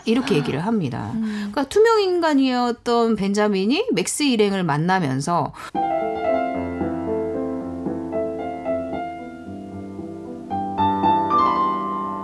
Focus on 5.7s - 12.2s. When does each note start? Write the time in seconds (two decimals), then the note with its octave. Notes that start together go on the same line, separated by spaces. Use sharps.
5.74 E3 G5
5.82 F5
5.90 E5
5.98 A3 F5
6.15 F5
6.24 C4 E5
6.34 F5
6.54 F2
6.81 E3
7.07 A3
7.34 C4
7.60 F2
7.86 E3
8.12 A3 E5
8.39 C4 F5
8.65 F2 E5
8.92 E3 F5
9.18 B3
9.46 G2
9.71 G2
9.98 E3
10.25 B3
10.50 G2 G5
10.78 G2 A5
11.03 E3 A5
11.30 B3 D6
11.38 C6
11.46 B5
11.55 C6